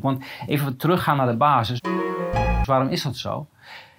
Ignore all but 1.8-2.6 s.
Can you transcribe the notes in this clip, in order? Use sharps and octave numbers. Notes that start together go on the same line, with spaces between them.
F#3 E4 F#4 G#4
A#4
F3
A1 A#3 G4 G#5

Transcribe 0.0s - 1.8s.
Want even teruggaan naar de basis.